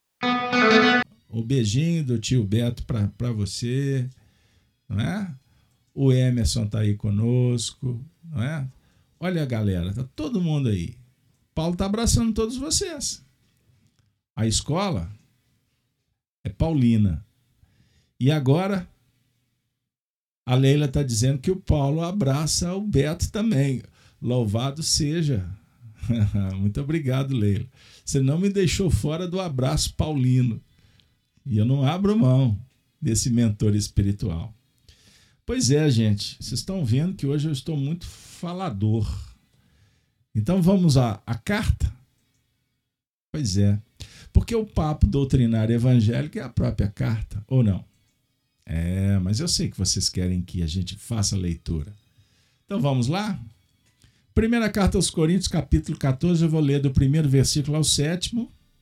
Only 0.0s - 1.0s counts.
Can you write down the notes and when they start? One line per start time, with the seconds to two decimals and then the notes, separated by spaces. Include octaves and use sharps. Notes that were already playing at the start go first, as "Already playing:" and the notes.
0.23 B3
0.53 B3
0.62 A3
0.71 B3
0.82 B3